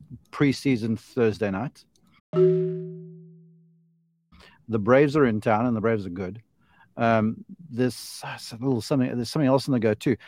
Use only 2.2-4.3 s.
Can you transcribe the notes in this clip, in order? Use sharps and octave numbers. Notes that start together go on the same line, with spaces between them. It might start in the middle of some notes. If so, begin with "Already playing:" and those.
E3 F#4